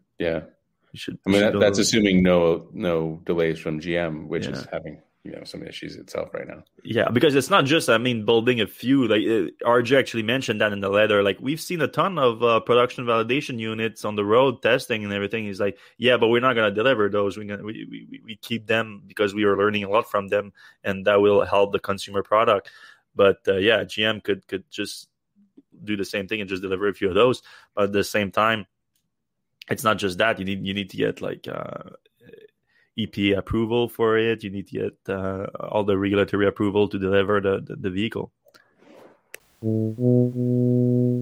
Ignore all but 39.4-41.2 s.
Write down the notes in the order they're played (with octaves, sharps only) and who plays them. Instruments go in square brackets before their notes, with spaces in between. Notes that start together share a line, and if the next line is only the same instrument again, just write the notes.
[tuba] A2
B2
B2